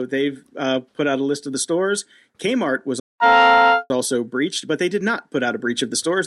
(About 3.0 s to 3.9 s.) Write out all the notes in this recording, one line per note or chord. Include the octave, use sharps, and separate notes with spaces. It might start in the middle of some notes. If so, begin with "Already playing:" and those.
C4 A4 F5 A#5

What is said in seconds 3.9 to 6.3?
also breached, but they did not put out a breach of the stores.